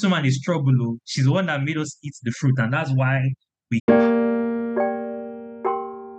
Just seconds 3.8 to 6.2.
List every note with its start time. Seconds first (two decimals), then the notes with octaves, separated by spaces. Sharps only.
3.88 A#3 G4 D5 G5
4.76 G4 D5 G5
5.65 G4 A#4 G5 C6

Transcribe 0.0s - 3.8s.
woman is trouble. Oh. She's the one that made us eat the fruit, and that's why we